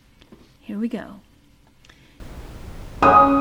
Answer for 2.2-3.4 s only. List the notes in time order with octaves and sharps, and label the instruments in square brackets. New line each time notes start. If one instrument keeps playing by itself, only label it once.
[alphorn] C#4 [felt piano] D#6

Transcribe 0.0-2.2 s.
Here we go.